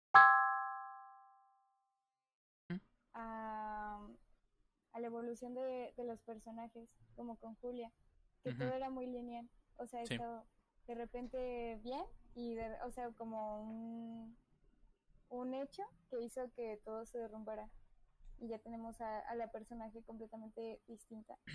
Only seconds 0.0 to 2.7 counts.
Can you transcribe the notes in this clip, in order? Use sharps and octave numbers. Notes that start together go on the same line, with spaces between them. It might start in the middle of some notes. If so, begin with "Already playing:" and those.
G5 C6 D6 E6 G#6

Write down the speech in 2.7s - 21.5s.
a, a la evolución de, de los personajes, como con Julia, que todo era muy lineal, o sea, Sí. estaba de repente bien y, de, o sea, como un, un hecho que hizo que todo se derrumbara. Y ya tenemos a, a la personaje completamente distinta